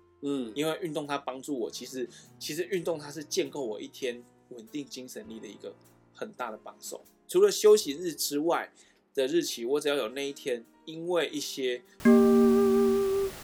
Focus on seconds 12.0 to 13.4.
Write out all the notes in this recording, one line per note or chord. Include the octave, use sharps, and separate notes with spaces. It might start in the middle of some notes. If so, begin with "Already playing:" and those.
A#3 G4